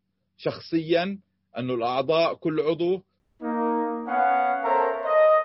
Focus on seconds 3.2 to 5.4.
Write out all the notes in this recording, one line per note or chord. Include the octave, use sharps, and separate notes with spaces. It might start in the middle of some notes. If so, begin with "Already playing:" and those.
A#3 D#4
B3 C#4 F5 F#5
A4 A#4 C5 C#5 E5 A#5
D#5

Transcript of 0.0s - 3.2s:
شخصيا أنه الأعضاء كل عضو